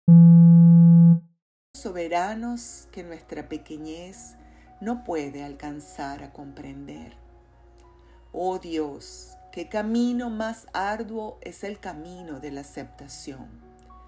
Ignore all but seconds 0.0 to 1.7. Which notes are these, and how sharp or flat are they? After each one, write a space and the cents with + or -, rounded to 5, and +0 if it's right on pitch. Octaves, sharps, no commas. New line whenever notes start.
E3 +40